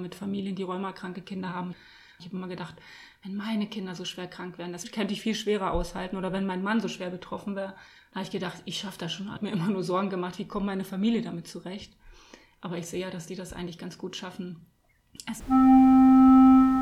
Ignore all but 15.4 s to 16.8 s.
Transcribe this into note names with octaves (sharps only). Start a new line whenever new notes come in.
C4